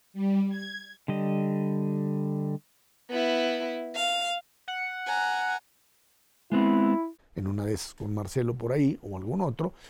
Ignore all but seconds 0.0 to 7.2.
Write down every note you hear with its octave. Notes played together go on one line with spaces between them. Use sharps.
G3
G#6
D3 G3 D#5
B3 E4
F5
F#5
G#5 A#5
G#3 B3 C4 E4